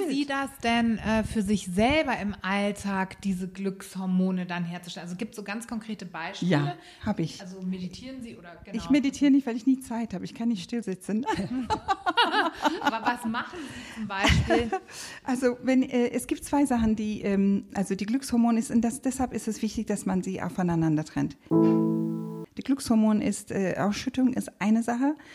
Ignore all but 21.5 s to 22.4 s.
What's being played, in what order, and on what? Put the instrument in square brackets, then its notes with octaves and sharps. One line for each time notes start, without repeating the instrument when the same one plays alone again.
[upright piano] E3 A3 E4